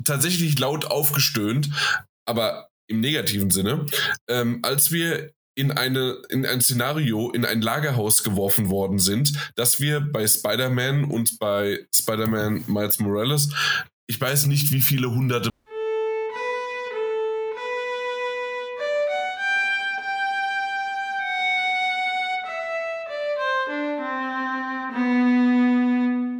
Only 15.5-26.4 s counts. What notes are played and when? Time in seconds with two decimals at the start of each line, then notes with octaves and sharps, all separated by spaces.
15.70 A4
16.32 B4
16.93 A4
17.54 B4
18.78 D5
19.09 F#5
19.39 G5
20.01 G5
21.24 F#5
22.46 E5
23.08 D5
23.38 C5
23.69 D4
24.00 C4
24.92 B3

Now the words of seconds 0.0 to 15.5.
tatsächlich laut aufgestöhnt, aber im negativen Sinne, ähm, als wir in eine in ein Szenario in ein Lagerhaus geworfen worden sind, dass wir bei Spider-Man und bei Spider-Man Miles Morales ich weiß nicht, wie viele hunderte